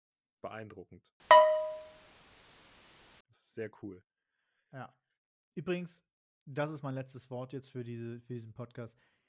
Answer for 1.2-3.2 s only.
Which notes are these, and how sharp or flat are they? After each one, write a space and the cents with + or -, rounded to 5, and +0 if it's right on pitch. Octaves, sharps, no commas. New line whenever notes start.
D#5 +0 B5 +0